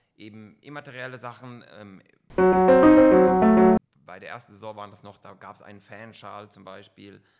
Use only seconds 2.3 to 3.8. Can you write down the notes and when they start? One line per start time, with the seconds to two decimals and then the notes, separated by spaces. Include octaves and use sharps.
2.38 F#3
2.53 F#3
2.68 C4
2.83 D#4
2.97 C4
3.11 F#3
3.28 F#3
3.42 A3
3.57 F#3